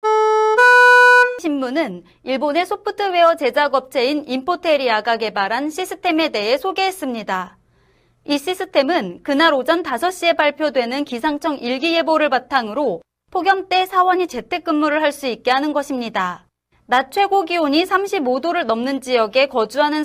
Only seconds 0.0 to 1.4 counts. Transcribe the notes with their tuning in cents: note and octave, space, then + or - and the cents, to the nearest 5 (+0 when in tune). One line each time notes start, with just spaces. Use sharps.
A4 -25
B4 +0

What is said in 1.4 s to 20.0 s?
신문은 일본의 소프트웨어 제작 업체인 인포테리아가 개발한 시스템에 대해 소개했습니다. 이 시스템은 그날 오전 5시에 발표되는 기상청 일기예보를 바탕으로 폭염 때 사원이 재택근무를 할수 있게 하는 것입니다. 낮 최고 기온이 35도를 넘는 지역에 거주하는